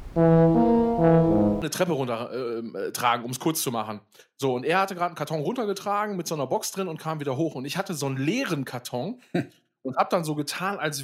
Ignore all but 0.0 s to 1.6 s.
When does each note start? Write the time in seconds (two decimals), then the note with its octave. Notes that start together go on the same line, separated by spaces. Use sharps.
0.17 E3
0.55 A#3
0.99 E3
1.29 G#2